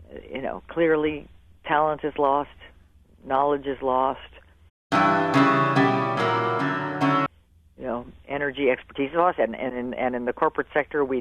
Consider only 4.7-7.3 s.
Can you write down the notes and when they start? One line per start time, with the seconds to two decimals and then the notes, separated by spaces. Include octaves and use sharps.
4.92 G2 E3 G3
5.34 C#3 E3 G3
5.76 B2 G3 C#4 E4 G4
6.17 A#2 F#3 A#3 E4
6.59 F#2 D3 F#3
7.01 D3 F#3 C#4 E4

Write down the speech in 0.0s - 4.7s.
you know clearly talent is lost, knowledge is lost,